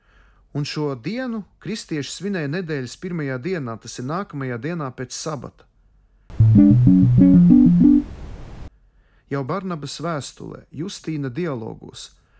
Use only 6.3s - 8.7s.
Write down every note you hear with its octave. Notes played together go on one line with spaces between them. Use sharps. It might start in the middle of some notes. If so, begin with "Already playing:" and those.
A2
G#3 B3 D4
B2
F#3 C#4
B2
F#3 C#4
F3
B3 D4
F3
B3 D4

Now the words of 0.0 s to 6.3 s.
Un šo dienu kristieši svinēja nedēļas pirmajā dienā, tas ir nākamajā dienā pēc sabata.